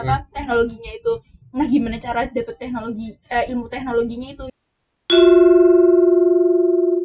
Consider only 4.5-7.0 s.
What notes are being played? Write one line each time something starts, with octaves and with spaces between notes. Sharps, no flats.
F4 F#4 E5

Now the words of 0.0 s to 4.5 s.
apa teknologinya itu nah gimana cara dapet teknologi eh, ilmu teknologinya itu?